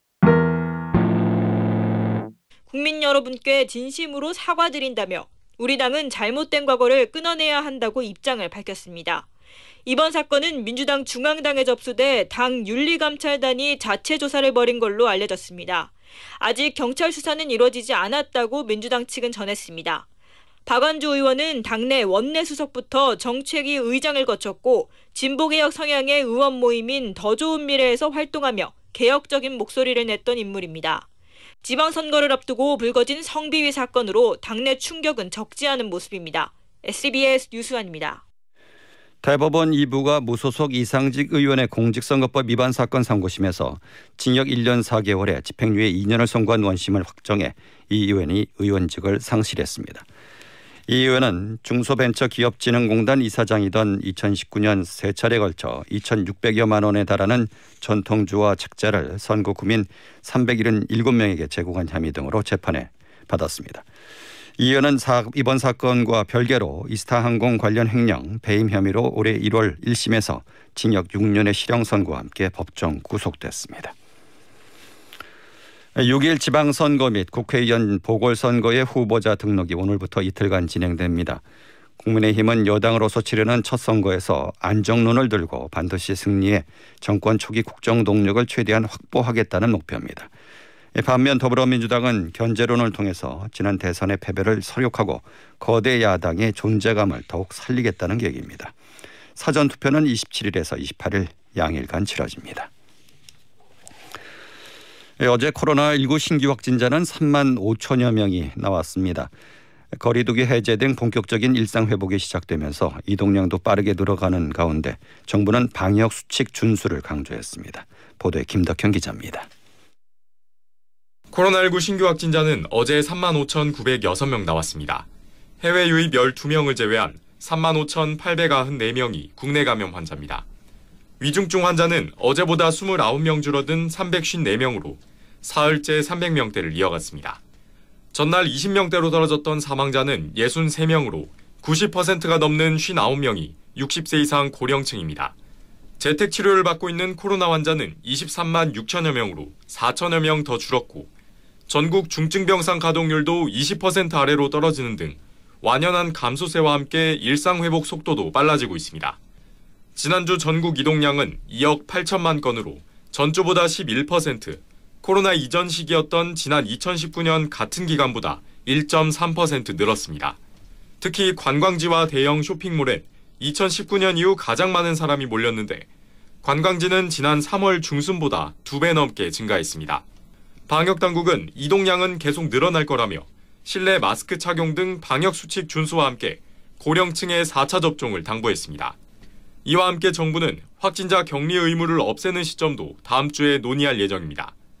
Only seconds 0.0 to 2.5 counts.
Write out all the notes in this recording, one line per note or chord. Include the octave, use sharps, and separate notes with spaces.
E2 A#4
A2 F3